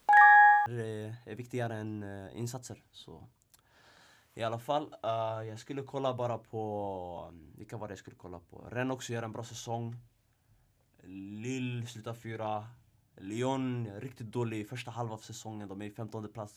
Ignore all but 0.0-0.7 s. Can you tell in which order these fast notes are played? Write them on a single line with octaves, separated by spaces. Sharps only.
G#5 G#6 A#6 D6